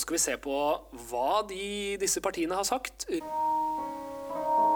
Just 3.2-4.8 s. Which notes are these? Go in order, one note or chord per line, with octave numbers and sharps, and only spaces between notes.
D#4
C#4
E4
D#4
A3